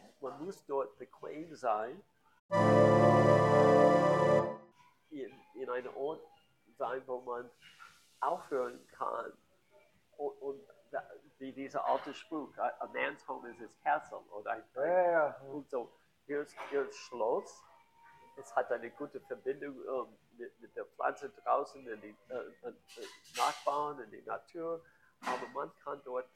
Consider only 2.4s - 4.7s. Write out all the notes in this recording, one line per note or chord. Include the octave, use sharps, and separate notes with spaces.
D2 A2 F3 D5 B5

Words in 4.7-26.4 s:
in, in einem Ort sein, wo man aufhören kann. Und, und da, wie dieser alte Spruch, a man's home is his castle. Oder ein, Ja, ja, ja. und so, hier ist, hier ist Schloss. Es hat eine gute Verbindung ähm, mit, mit der Pflanze draußen, in die äh, äh, Nachbarn, in die Natur. Aber man kann dort